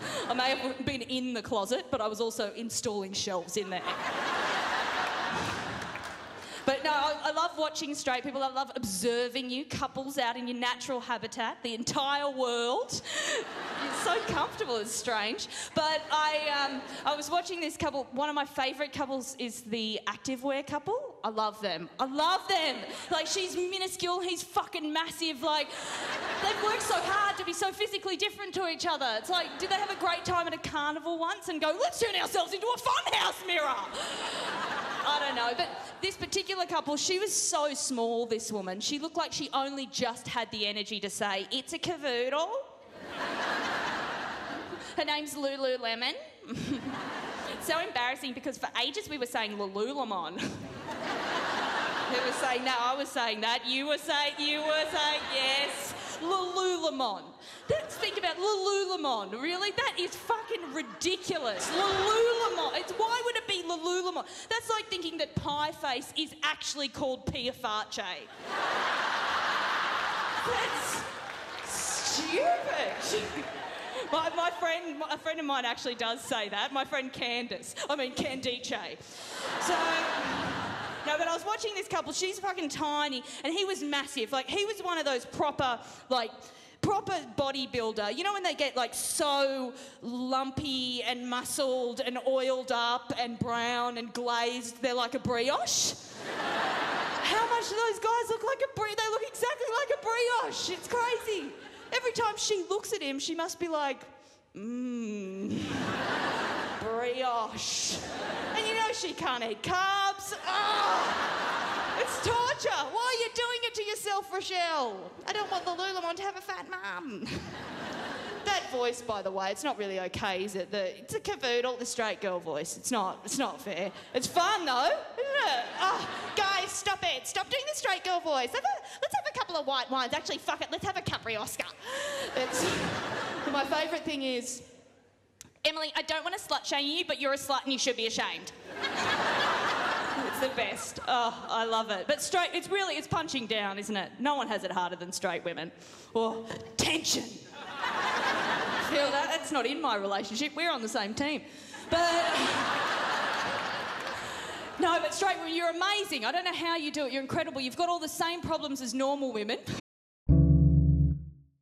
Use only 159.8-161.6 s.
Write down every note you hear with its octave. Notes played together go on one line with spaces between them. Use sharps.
D2 C#3 E3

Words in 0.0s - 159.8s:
I may have been in the closet, but I was also installing shelves in there. But no, I, I, love watching straight people. I love observing you, couples out in your natural habitat, the entire world. You're so comfortable, it's strange. But I, um, I was watching this couple. One of my favourite couples is the activewear couple. I love them. I love them. Like, she's minuscule, he's fucking massive. Like, they've worked so hard to be so physically different to each other. It's like, did they have a great time at a carnival once and go, let's turn ourselves into a funhouse mirror? Know. But this particular couple, she was so small, this woman. She looked like she only just had the energy to say, it's a cavoodle. Her name's Lululemon. so embarrassing because for ages we were saying Lululemon. Who was saying that? I was saying that. You were saying, you were saying, yes. Lululemon. Let's think about Lululemon. Really? That is fucking ridiculous. Lululemon. It's, why would it be Lululemon? That's like thinking that Pie Face is actually called Pia Farche. That's stupid. My, my friend, a friend of mine actually does say that. My friend Candace. I mean Candice. So. No, but I was watching this couple. She's fucking tiny, and he was massive. Like he was one of those proper, like proper bodybuilder. You know when they get like so lumpy and muscled and oiled up and brown and glazed, they're like a brioche. How much do those guys look like a brioche? They look exactly like a brioche. It's crazy. Every time she looks at him, she must be like, mmm, brioche. And you know she can't eat carbs. Oh, yourself, Rochelle? I don't want the Lululemon to have a fat mum. that voice, by the way, it's not really okay, is it? The, it's a cavoodle, the straight girl voice. It's not. It's not fair. It's fun though, isn't it? Oh, guys, stop it! Stop doing the straight girl voice. Have a, let's have a couple of white wines. Actually, fuck it. Let's have a Caprioska. My favourite thing is Emily, I don't want to slut shame you, but you're a slut and you should be ashamed. The best. Oh, I love it. But straight, it's really, it's punching down, isn't it? No one has it harder than straight women. Oh, tension. Feel that? That's not in my relationship. We're on the same team. But. No, but straight women, you're amazing. I don't know how you do it. You're incredible. You've got all the same problems as normal women.